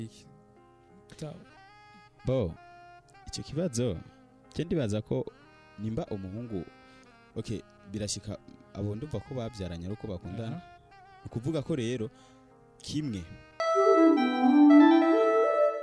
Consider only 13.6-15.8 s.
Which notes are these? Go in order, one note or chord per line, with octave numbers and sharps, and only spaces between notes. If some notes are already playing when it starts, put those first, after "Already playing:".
Already playing: E5
G4
A4
E4
D4
B3 G5
D4 G5
E5
E4 A5
G5
E5
A4
D5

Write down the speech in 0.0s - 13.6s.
iki bo icyo kibazo? Cyo ndibaza ko nimba umuhungu okay birashika abo ndumva ko babyaranye ari uko bakundana. Ni ukuvuga ko rero kimwe